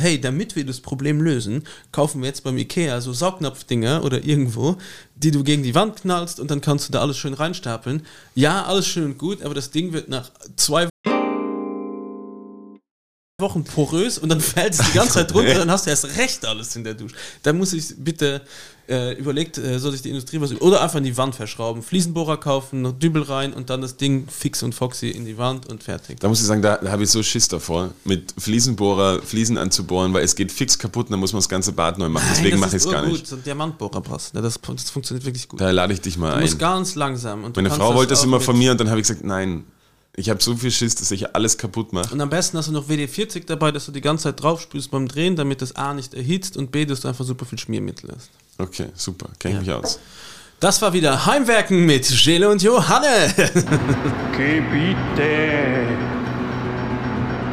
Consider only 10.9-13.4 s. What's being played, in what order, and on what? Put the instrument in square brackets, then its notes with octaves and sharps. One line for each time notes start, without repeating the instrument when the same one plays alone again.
[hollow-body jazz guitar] G#3 A#3 C4 D4 G4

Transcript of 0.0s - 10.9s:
hey, damit wir das Problem lösen, kaufen wir jetzt beim Ikea so Saugnapfdinger oder irgendwo, die du gegen die Wand knallst und dann kannst du da alles schön reinstapeln. Ja, alles schön und gut, aber das Ding wird nach zwei